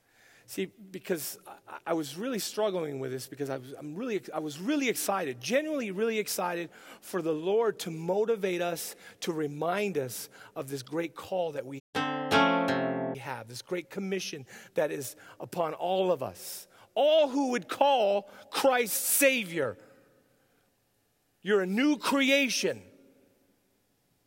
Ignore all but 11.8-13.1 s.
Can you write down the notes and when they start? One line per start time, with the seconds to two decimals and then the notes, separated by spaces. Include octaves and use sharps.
11.95 D3 C4
12.31 F3 A3 C#4
12.68 C3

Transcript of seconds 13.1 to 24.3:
have, this great commission that is upon all of us. All who would call Christ Savior. You're a new creation